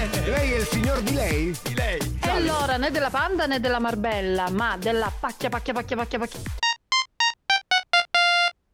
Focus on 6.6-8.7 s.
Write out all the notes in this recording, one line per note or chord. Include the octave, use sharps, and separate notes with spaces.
A#5
C6
A#5
G5
F#5
F5
F5